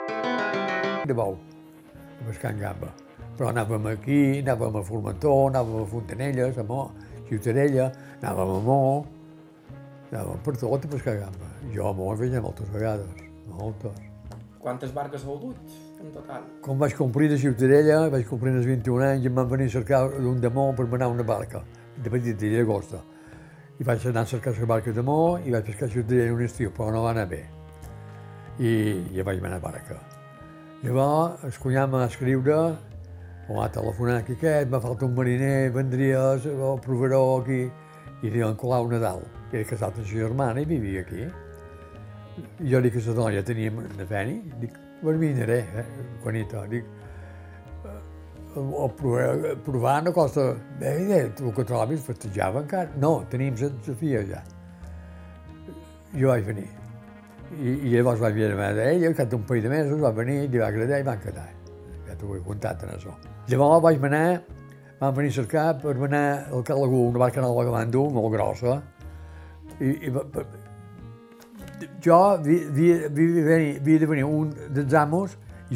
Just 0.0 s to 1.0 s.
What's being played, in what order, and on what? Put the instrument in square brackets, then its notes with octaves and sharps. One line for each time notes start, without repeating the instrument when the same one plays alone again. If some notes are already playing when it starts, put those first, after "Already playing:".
Already playing: [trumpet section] E4 G4 C5
[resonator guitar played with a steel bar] A3
B3
G#3
G3
F#3
G3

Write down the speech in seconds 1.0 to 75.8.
de bou, pescant gamba. Però anàvem aquí, anàvem a Formentor, anàvem a Fontanelles, a Mo, Ciutadella, anàvem a Mo, anàvem per tot a pescar gamba. Jo a hi veia moltes vegades, moltes. Quantes barques heu dut, en total? Quan vaig complir de Ciutadella, vaig complir als 21 anys, em van venir a cercar d'un de Mo per anar a una barca, de petita i d'agosta. I vaig anar a cercar la barca de Mo i vaig pescar a Ciutadella un estiu, però no va anar bé. I ja vaig anar a barca. Llavors, el cunyat m'ha escriure, o va telefonar que aquest, m'ha faltat un mariner, vendries, el proveedor aquí, i diuen Colau Nadal, que era casat amb la germana i vivia aquí. Jo dic a la dona, ja teníem una feni, dic, pues vindré, eh, Juanito, dic, eh, o provar, provar no costa, bé, el que trobis festejava encara. No, teníem la Sofia ja. Jo vaig venir. I, i llavors vaig venir a ell, al cap d'un parell de mesos va venir, li va agradar i van quedar. Ja t'ho he contat en això. Llavors vaig anar, van venir a cercar per anar al Calagú, una barca nova que van dur, molt grossa, i, i jo havia, havia, havia, de venir, de un amos i